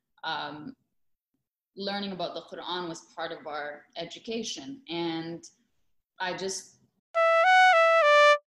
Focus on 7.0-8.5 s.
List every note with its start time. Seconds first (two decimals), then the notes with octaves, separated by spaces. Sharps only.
7.16 E5
7.44 F#5
7.73 E5
8.02 D5